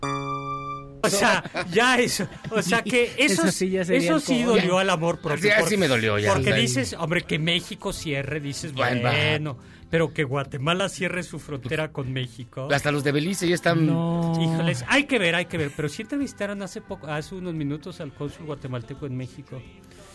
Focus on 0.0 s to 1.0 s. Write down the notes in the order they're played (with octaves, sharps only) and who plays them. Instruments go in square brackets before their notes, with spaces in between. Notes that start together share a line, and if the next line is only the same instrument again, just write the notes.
[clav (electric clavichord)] C#3 [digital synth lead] D6